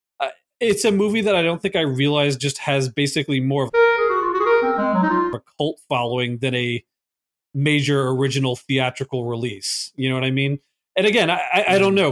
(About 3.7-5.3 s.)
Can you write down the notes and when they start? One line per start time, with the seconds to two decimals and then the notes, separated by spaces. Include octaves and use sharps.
3.74 A#4
3.98 G#4
4.09 F#4
4.22 F4
4.34 F#4
4.40 G#4
4.46 A#4
4.62 C4
4.78 G#3
4.94 F#3
5.03 D#4
5.10 F4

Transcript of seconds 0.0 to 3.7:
uh, it's a movie that I don't think I realized just has basically more of